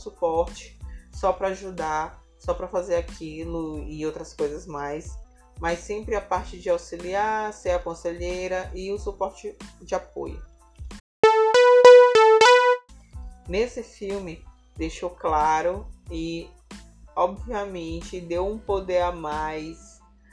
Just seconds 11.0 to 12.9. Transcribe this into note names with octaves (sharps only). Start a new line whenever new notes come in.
A4
B4
B4
A4
A4
B4